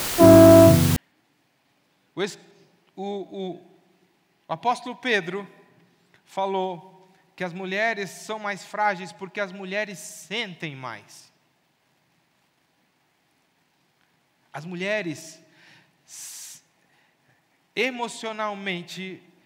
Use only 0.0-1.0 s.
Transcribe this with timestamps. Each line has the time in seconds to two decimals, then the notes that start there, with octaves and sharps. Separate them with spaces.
0.19 G#2 F#3 C#4 E4 F#4
0.66 F#2 C#3 E3 B3